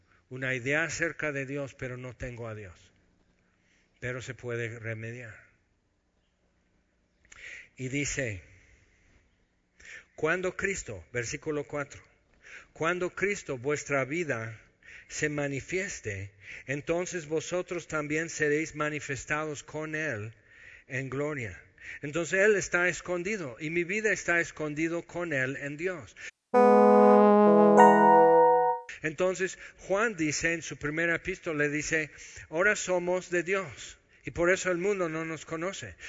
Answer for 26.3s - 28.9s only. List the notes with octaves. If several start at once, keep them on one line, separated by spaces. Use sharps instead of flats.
G#3 B3
E3
B4 F#5 A#5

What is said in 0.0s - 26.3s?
una idea acerca de Dios, pero no tengo a Dios. Pero se puede remediar. Y dice, cuando Cristo, versículo 4, cuando Cristo vuestra vida se manifieste, entonces vosotros también seréis manifestados con Él en gloria. Entonces Él está escondido y mi vida está escondido con Él en Dios.